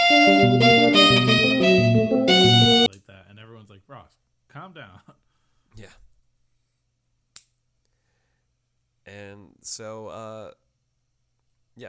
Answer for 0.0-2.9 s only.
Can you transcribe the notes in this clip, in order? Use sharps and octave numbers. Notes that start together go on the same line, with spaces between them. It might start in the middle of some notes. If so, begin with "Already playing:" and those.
Already playing: F5
D4
G3
B2
A#3 F5
D4
G3 D#5
B2
A3 D#5
C4
F#3 E5
A#2
A3
C4
F#3 F#5
A#2
A#3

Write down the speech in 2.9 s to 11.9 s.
like that?" And everyone's like, "Ross, calm down." yeah. And so, uh, yeah,